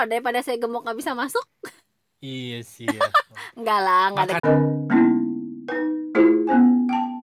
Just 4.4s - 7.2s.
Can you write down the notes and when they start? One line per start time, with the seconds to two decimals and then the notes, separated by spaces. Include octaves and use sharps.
4.43 D3 C4 D4 A#4 B4 D#5
4.90 G#3 A#3 B3 C#4 D#4 E4
5.68 D#4 B4
6.15 A3 E4 F4 G#4 C5
6.47 B3 C#4 C5 G#5
6.89 G5 A5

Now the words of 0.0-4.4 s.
daripada saya gembok nggak bisa masuk Iya sih ya. enggak lah nggak ada